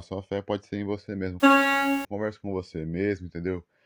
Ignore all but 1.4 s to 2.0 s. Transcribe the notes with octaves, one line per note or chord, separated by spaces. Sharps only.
C#4